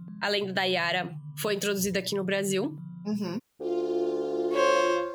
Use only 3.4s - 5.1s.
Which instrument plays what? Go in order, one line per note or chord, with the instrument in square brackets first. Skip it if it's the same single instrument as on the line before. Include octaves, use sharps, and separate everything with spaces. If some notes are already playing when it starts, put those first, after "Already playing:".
[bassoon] D2 [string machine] F4
[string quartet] C5 C#5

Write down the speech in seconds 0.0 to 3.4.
a lenda da Yara foi introduzida aqui no Brasil. Uhum.